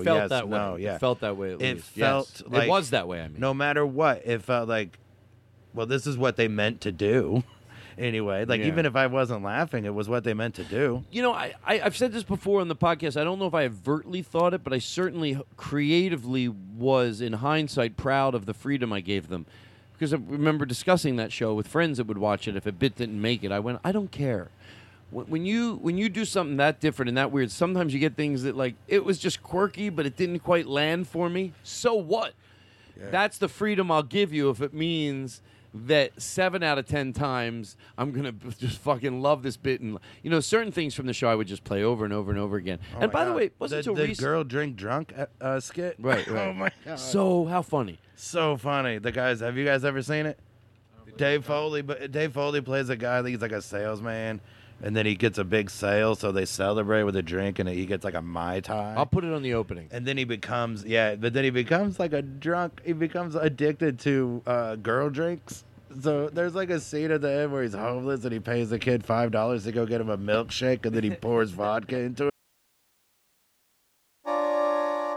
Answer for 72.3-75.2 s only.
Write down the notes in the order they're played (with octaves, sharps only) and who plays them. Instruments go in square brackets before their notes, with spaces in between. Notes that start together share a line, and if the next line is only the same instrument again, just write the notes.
[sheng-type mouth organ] D4 F4 C#5 D5 G#5 A#5